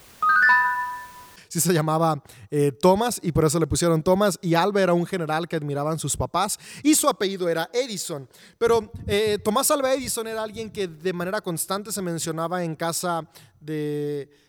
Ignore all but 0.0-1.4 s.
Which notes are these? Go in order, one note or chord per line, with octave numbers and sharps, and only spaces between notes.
D#6
G6
F#6
A6
B5